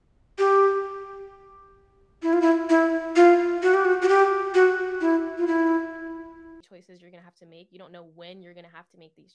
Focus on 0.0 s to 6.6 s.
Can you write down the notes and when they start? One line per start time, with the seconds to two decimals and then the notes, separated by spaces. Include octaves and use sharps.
0.38 G4
2.22 E4
2.33 F4
2.42 E4
2.69 E4
3.16 F4
3.63 F#4
3.74 G4
3.85 F#4
4.02 F#4
4.09 G4
4.54 F#4
5.01 E4
5.38 F4
5.47 E4